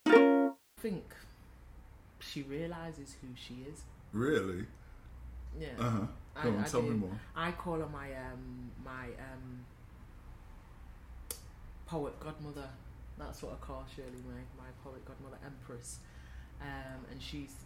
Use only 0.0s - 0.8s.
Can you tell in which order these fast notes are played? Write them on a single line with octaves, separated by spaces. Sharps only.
D#4 F4 A#4 C#4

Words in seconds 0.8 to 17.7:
think she realizes who she is. Really? Yeah, Uh huh. I- Go on, I tell me more. I call her my um my um poet godmother. That's what I call Shirley May, my poet godmother, empress. Um, and she's